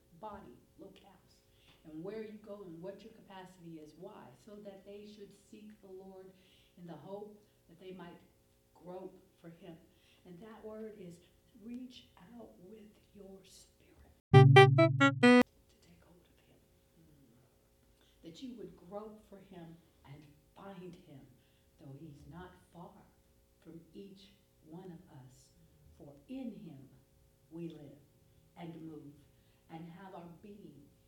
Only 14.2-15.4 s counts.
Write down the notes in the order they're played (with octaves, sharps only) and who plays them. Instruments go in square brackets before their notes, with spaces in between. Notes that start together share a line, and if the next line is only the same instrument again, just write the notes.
[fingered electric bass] A#2 C#3 [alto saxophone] G4
[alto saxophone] G4
E4
C#4
B3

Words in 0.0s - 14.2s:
body locales and where you go and what your capacity is. Why? So that they should seek the Lord in the hope that they might grope for him. And that word is reach out with your spirit